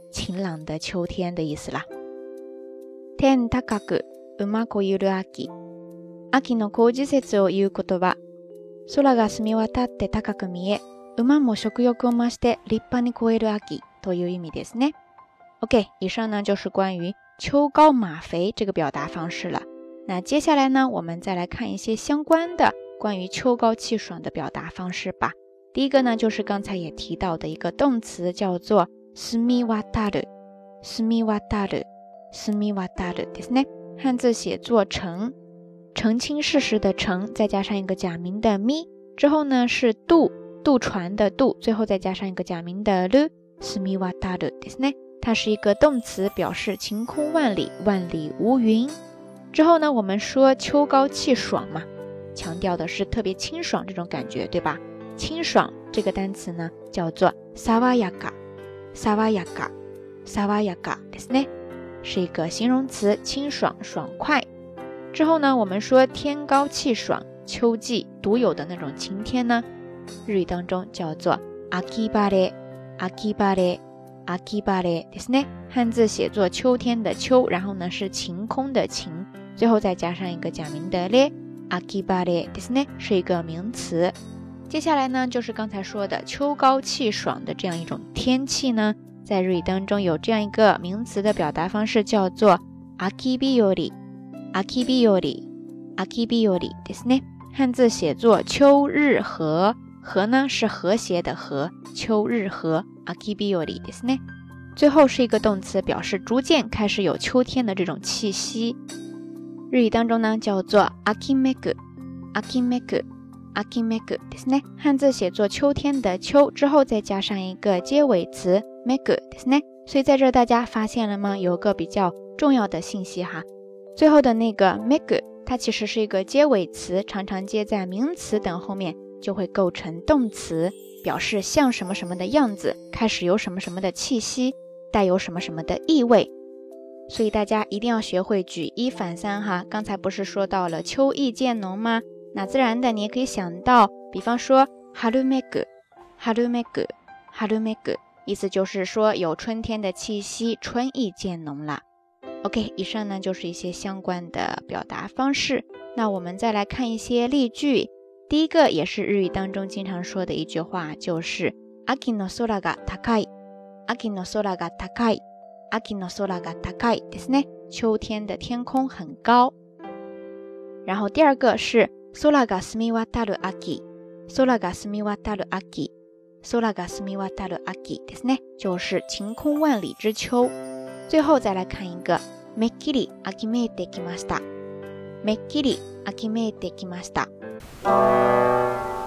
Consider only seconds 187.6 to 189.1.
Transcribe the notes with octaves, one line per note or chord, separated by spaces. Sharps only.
B2 G3 A3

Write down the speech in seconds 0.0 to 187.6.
晴朗的秋天的意思啦。天高くうまくゆる秋。秋の工事節を言う言葉。空が澄み渡って高く見え、馬も食欲を増して立派に超える秋という意味ですね。OK，以上呢就是关于秋高马肥这个表达方式了。那接下来呢，我们再来看一些相关的关于秋高气爽的表达方式吧。第一个呢，就是刚才也提到的一个动词，叫做 すみ渡る、すみ渡る、すみ渡るですね。汉字写作澄，澄清事实的澄，再加上一个假名的咪，之后呢是渡，渡船的渡，最后再加上一个假名的る、すみ渡るですね。它是一个动词，表示晴空万里、万里无云。之后呢，我们说秋高气爽嘛，强调的是特别清爽这种感觉，对吧？清爽这个单词呢，叫做爽やか。萨瓦雅嘎，萨瓦雅嘎ですね，是一个形容词，清爽爽快。之后呢，我们说天高气爽，秋季独有的那种晴天呢，日语当中叫做阿基巴レ，阿基巴レ，阿基巴レですね。汉字写作秋天的秋，然后呢是晴空的晴，最后再加上一个假名的レ，阿基巴レですね，是一个名词。接下来呢，就是刚才说的秋高气爽的这样一种天气呢，在日语当中有这样一个名词的表达方式，叫做秋日和。秋日和，秋日和ですね。汉字写作秋日和，和呢是和谐的和，秋日和。秋日和ですね。最后是一个动词，表示逐渐开始有秋天的这种气息。日语当中呢叫做秋めく，秋めく。秋めくですね，汉字写作秋天的秋之后再加上一个结尾词めくですね，所以在这大家发现了吗？有个比较重要的信息哈，最后的那个めく，它其实是一个结尾词，常常接在名词等后面，就会构成动词，表示像什么什么的样子，开始有什么什么的气息，带有什么什么的意味。所以大家一定要学会举一反三哈。刚才不是说到了秋意渐浓吗？那自然的，你也可以想到，比方说春めく、春めく、春めく，意思就是说有春天的气息，春意渐浓了。OK，以上呢就是一些相关的表达方式。那我们再来看一些例句。第一个也是日语当中经常说的一句话，就是秋の空が高い、秋の空が高い、秋の空が高いですね。秋天的天空很高。然后第二个是。空が澄み渡る秋，空が澄み渡る秋，空が澄み渡る秋ですね，就是晴空万里之秋。最后再来看一个，めっきり秋めいてきました。めっきり秋めいてきました。